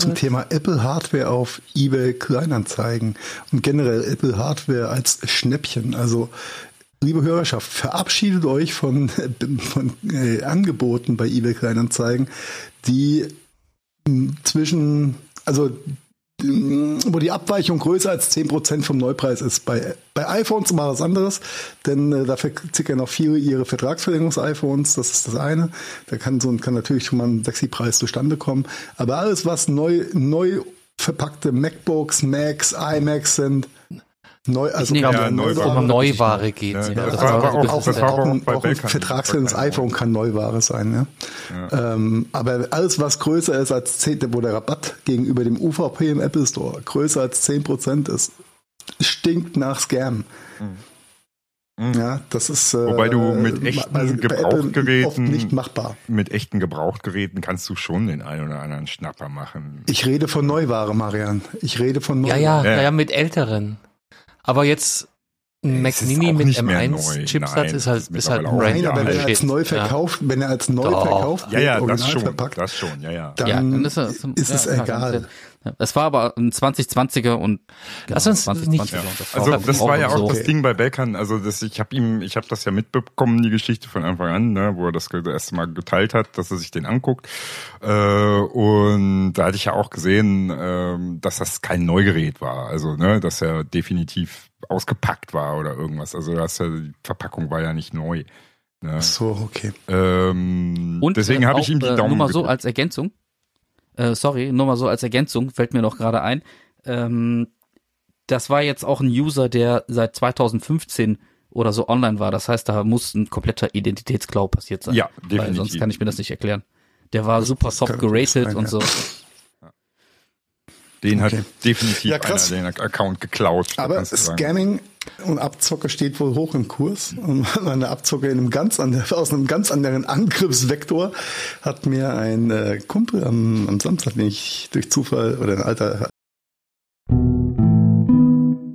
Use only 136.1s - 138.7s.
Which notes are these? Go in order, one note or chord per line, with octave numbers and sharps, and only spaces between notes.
D#1 B2
A2 E3
D#3 B3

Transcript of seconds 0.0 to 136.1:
zum Thema Apple Hardware auf eBay Kleinanzeigen und generell Apple Hardware als Schnäppchen. Also Liebe Hörerschaft, verabschiedet euch von, von äh, Angeboten bei eBay Kleinanzeigen, die mh, zwischen, also wo die Abweichung größer als 10% vom Neupreis ist. Bei, bei iPhones war was anderes, denn äh, da verzickern noch viele ihre Vertragsverlängerungs-iPhones, das ist das eine. Da kann so kann natürlich schon mal ein Sexy-Preis zustande kommen. Aber alles, was neu, neu verpackte MacBooks, Macs, iMacs sind, Neu, also nee, ja, Neuware, um Neuware geht. Ja, ja, das, war aber auch, auch, auch, ein, auch ein vertragsfällendes iPhone kann Neuware sein. Ja? ja. Ähm, aber alles, was größer ist als 10, wo der Rabatt gegenüber dem UVP im Apple Store größer als 10% ist, stinkt nach Scam. Mhm. Ja, das ist. Äh, Wobei du mit echten also Gebrauchtgeräten nicht machbar. Mit echten Gebrauchtgeräten kannst du schon den einen oder anderen Schnapper machen. Ich rede von Neuware, Marian. Ich rede von Neuware. Ja, ja, ja, ja mit älteren. Aber jetzt ein Mac Mini mit M1-Chipsatz ist halt, ist halt ein Nein, aber wenn er als neu verkauft, ja. wenn er als neu Doch. verkauft ja, ja, das schon, verpackt, das schon, ja, ja. Dann, ja, dann ist, er, ist es egal. Es war aber ein 2020er und genau, Lass uns 2020er nicht, ja. das also das war ja auch so. das Ding bei Belkan, also das, ich habe ihm, ich habe das ja mitbekommen, die Geschichte von Anfang an, ne, wo er das, das erste Mal geteilt hat, dass er sich den anguckt. Äh, und da hatte ich ja auch gesehen, äh, dass das kein Neugerät war. Also, ne, dass er definitiv ausgepackt war oder irgendwas. Also das, die Verpackung war ja nicht neu. Ne? Ach so, okay. Ähm, und deswegen äh, habe ich ihm die Daumen. Äh, nur mal so als Ergänzung. Äh, sorry, nur mal so als Ergänzung fällt mir noch gerade ein. Ähm, das war jetzt auch ein User, der seit 2015 oder so online war. Das heißt, da muss ein kompletter Identitätsklau passiert sein. Ja, definitiv. Weil sonst kann ich mir das nicht erklären. Der war super soft geratet und so. Den okay. hat definitiv ja, einer den Account geklaut. Aber Scamming und Abzocke steht wohl hoch im Kurs. Und eine Abzocke in einem ganz anderen, aus einem ganz anderen Angriffsvektor hat mir ein äh, Kumpel am, am Samstag, den ich durch Zufall, oder ein alter,